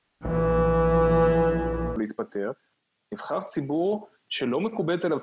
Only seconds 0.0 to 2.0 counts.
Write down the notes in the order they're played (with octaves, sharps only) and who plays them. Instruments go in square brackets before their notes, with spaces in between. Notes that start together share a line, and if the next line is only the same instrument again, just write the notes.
[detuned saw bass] A#1 [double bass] E3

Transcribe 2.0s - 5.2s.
להתפטר. נבחר ציבור שלא מקובלת עליו